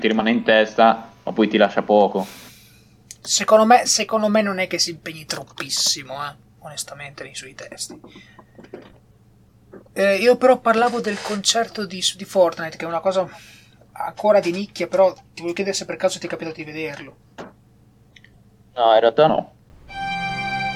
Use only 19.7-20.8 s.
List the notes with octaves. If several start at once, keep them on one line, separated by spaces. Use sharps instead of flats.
C2 C3 F3 G5